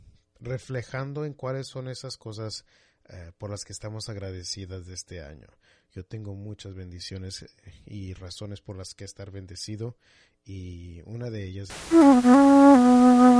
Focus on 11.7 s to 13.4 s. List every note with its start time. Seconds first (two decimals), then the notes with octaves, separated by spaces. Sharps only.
11.91 E4
12.02 C#4
12.13 B3
12.23 B3
12.34 C#4
12.75 B3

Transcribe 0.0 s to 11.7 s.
reflejando en cuáles son esas cosas eh, por las que estamos agradecidas de este año. Yo tengo muchas bendiciones eh, y razones por las que estar bendecido y una de ellas